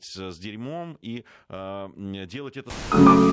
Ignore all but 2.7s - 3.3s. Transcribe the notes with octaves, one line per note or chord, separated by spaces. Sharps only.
C#3 F#3 A3 D#6
D6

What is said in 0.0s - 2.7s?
с дерьмом и э, делать это